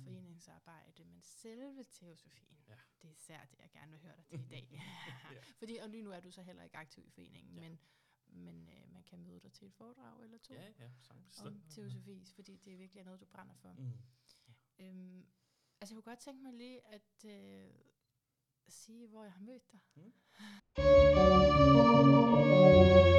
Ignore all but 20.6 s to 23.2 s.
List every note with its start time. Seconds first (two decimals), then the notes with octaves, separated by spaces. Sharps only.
20.78 D2 C#5
20.97 D2
21.16 F#3 D5
21.36 D2
21.55 C#3
21.74 A#3
21.94 C#3
22.13 A#3
22.32 D3 C#5
22.52 F#3
22.72 F2
22.91 F2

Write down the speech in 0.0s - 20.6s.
foreningsarbejde, men selve teosofien, ja. det er især det, jeg gerne vil høre dig til i dag. ja. Fordi, og lige nu er du så heller ikke aktiv i foreningen, ja. men, men øh, man kan møde dig til et foredrag eller to ja, ja, om teosofi, fordi det er virkelig noget, du brænder for. Mm. Ja. Øhm, altså jeg kunne godt tænke mig lige, at... Øh, sige, hvor jeg har mødt dig. Mm.